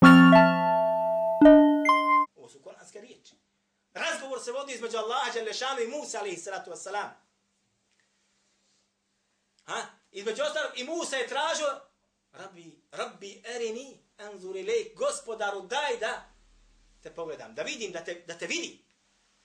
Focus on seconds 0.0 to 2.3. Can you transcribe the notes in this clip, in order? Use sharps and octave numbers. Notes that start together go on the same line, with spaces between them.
F3 C4 C#6 F6 A6 F7
E5 A5
D4 D#5
C6 C7